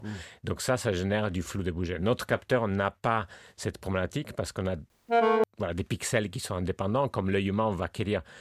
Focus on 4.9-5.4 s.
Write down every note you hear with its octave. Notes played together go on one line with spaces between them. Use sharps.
A#3
A3